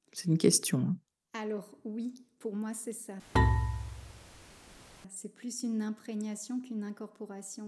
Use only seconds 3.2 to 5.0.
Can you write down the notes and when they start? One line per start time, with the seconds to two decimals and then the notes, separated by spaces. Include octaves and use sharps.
3.35 C2 F#2 A2 A5 B5 A#6